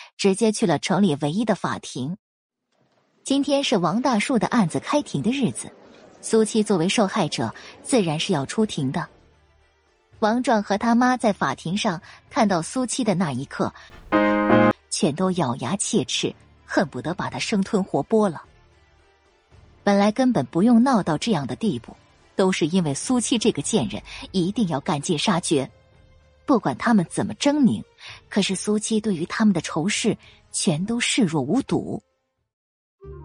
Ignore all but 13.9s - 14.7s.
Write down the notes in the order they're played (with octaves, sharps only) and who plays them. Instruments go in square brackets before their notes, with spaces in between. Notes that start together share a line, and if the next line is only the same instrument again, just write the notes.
[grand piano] G#3 D#4 C5 D#5
A#2 G#3 D#4 C5 D#5